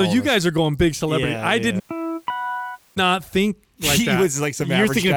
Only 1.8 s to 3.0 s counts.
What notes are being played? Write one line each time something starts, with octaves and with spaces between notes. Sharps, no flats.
E4
F#5 B5